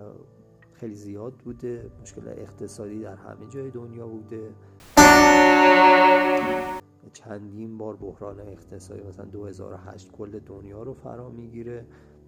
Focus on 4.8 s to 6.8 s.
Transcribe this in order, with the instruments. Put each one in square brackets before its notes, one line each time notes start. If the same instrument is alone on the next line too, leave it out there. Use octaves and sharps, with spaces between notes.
[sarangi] F#3 [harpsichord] D4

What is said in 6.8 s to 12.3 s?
چندین بار بحران اقتصادی مثلا 2008 کل دنیا رو فرا می‌گیره.